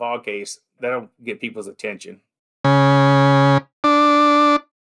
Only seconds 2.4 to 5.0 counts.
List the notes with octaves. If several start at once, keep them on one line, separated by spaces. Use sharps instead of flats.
C#3
D4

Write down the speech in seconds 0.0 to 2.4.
fall case, that'll get people's attention.